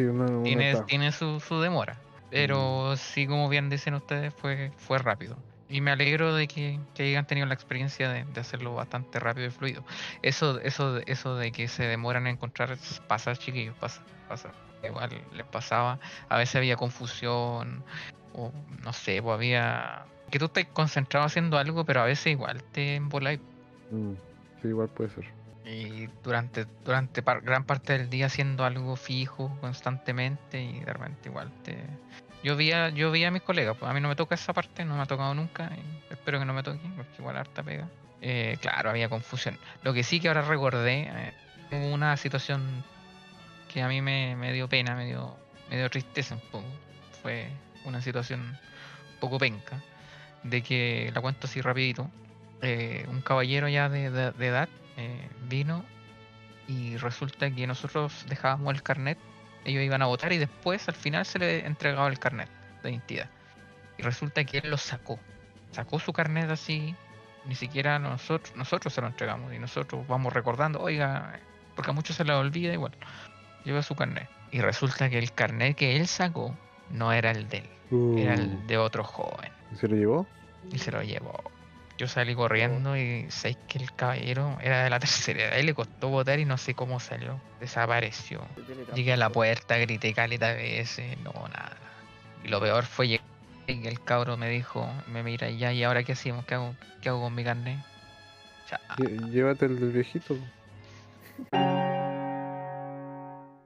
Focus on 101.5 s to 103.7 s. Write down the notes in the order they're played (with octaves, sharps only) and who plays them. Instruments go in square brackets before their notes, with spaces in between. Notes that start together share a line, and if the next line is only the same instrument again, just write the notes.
[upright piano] C#3 F#3 G5 F7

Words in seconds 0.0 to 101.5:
una, una tiene, tiene su, su demora. Pero sí, como bien dicen ustedes, fue, fue rápido. Y me alegro de que, que hayan tenido la experiencia de, de hacerlo bastante rápido y fluido. Eso, eso, eso de que se demoran en encontrar pasa, chiquillos, pasa, pasa. Igual les pasaba. A veces había confusión, o no sé, pues había. Que tú estés concentrado haciendo algo, pero a veces igual te emboláis. Mm, sí, igual puede ser. Y durante, durante par- gran parte del día haciendo algo fijo constantemente y de repente igual te... Yo vi a, yo vi a mis colegas, pues a mí no me toca esa parte, no me ha tocado nunca, y espero que no me toque, porque igual harta pega. Eh, claro, había confusión. Lo que sí que ahora recordé, eh, una situación que a mí me, me dio pena, me dio, me dio tristeza un poco. Fue una situación un poco penca, de que, la cuento así rapidito, eh, un caballero ya de edad eh, vino y resulta que nosotros dejábamos el carnet, ellos iban a votar y después al final se le entregaba el carnet de identidad. Y resulta que él lo sacó, sacó su carnet así, ni siquiera nosotros, nosotros se lo entregamos y nosotros vamos recordando, oiga, porque a muchos se les olvida igual, lleva su carnet. Y resulta que el carnet que él sacó no era el de él, era Uh, el de otro joven ¿Se lo llevó? y se lo llevó. Yo salí corriendo y sé que el caballero era de la tercera edad y le costó votar y no sé cómo salió. Desapareció. Llegué a la puerta, grité caleta de veces, no, nada. Y lo peor fue llegar y el cabro me dijo, me mira, ya, ¿y ahora qué hacemos? ¿Qué hago, qué hago con mi? Ya, Lle- Llévate el del viejito.